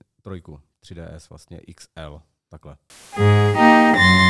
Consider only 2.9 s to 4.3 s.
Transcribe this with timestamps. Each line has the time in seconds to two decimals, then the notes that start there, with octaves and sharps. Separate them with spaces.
3.14 G#2 G#4
3.55 A#3 D#4 G4
3.96 F#2 C6 A6 A#6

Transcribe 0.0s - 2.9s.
trojku. 3DS vlastně XL. Takhle.